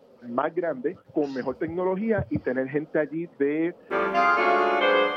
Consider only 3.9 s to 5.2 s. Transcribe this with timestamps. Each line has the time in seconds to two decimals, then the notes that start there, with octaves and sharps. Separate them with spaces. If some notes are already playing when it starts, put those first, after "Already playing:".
3.91 F2 A2 F3 G3
4.15 C4 F4 G#4 F5
4.37 G#3 A3 C#4 D4 F4 F#4
4.81 F#3 G#3 B3 D4 C5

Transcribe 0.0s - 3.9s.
más grandes, con mejor tecnología y tener gente allí de